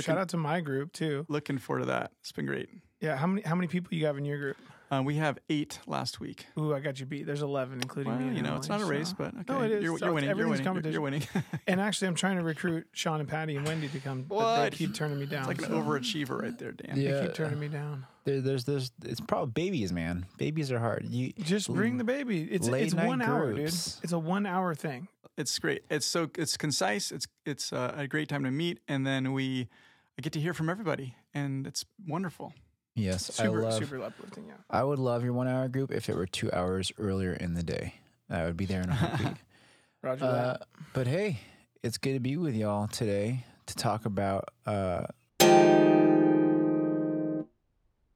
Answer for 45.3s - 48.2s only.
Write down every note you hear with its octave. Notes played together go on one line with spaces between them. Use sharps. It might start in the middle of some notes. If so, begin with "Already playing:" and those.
D#3 F3 G#3 A3 D#4 G4